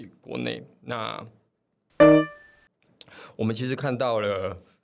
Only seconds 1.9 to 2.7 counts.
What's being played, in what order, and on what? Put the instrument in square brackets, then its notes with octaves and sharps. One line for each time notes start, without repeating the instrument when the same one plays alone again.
[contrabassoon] D#3 [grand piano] D5